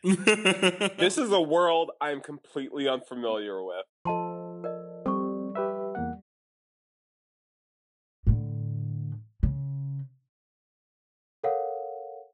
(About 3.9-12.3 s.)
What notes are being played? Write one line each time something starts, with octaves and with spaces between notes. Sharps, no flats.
F3 A4 D#5 A5 C6
A#4 D5 D#5
G3 C4 A4 C#6
G4 B4 E5
E2 A#3 F#5
A2 D3
C#3
A4 A#4 C#5 F5 F#5